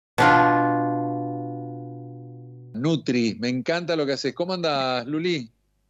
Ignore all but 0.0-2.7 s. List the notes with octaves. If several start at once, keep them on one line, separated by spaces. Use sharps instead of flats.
B2 D4 F4